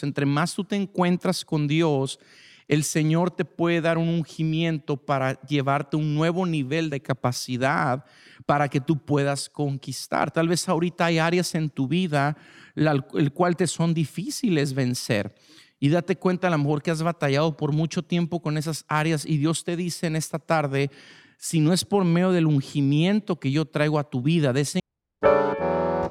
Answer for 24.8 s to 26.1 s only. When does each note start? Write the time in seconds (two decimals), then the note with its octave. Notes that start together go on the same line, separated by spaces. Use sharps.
25.23 C#3 G3 D4 A4 C#5 D5
25.59 E2 E3 F#3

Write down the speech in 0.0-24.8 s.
Entre más tú te encuentras con Dios, el Señor te puede dar un ungimiento para llevarte a un nuevo nivel de capacidad para que tú puedas conquistar. Tal vez ahorita hay áreas en tu vida el cual te son difíciles vencer. Y date cuenta a lo mejor que has batallado por mucho tiempo con esas áreas y Dios te dice en esta tarde, si no es por medio del ungimiento que yo traigo a tu vida, de ese